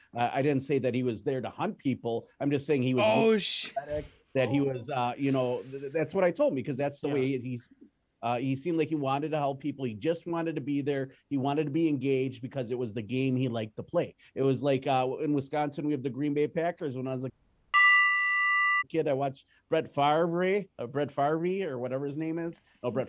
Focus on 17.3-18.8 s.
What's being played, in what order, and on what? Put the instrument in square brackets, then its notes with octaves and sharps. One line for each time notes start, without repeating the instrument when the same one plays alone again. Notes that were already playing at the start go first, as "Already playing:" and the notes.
[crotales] D6 B6 F7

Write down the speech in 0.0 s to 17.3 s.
Uh, I didn't say that he was there to hunt people. I'm just saying he was oh shit. that he was uh you know th- th- that's what i told him because that's the Yeah. way he's uh he seemed like he wanted to help people he just wanted to be there he wanted to be engaged because it was the game he liked to play it was like uh in wisconsin we have the green bay packers when i was a